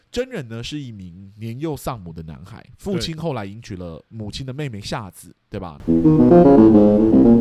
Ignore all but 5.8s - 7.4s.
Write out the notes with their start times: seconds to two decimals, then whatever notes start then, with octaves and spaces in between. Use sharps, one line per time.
5.88 E2
6.04 D#3
6.18 B2
6.31 F3
6.44 C#3
6.57 A2
6.74 G#2
6.99 A2
7.12 C2
7.25 A#2